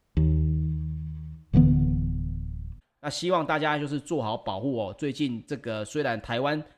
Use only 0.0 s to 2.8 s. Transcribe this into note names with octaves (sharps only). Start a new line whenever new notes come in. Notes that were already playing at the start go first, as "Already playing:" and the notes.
D#2
D1 D3 E3 B3